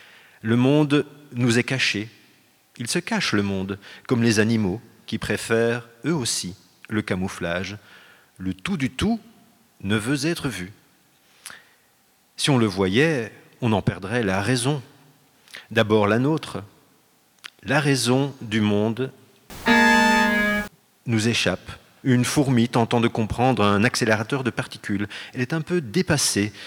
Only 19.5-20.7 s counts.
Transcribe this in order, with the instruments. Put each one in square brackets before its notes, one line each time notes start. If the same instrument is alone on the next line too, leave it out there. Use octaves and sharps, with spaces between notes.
[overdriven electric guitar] G#3 [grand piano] A#3 [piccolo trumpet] A5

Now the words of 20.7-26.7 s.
nous échappe. Une fourmi tentant de comprendre un accélérateur de particules. Elle est un peu dépassée.